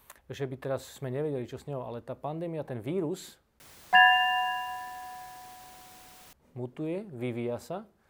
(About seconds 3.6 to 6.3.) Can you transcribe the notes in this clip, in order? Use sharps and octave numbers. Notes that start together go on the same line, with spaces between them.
F#5 B5 G#6 A6 F7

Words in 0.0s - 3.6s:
že by teraz sme nevedeli, čo s ňou, ale tá pandémia, ten vírus